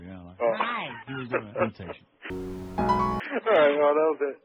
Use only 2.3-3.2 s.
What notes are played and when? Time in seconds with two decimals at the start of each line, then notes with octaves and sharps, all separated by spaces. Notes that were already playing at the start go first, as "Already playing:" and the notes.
Already playing: F#2 F#3
2.78 B1 B2 G#3 G#5
2.89 B5
2.99 C#6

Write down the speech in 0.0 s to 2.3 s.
Yeah, know, like, Oh. hi. He was doing an imitation.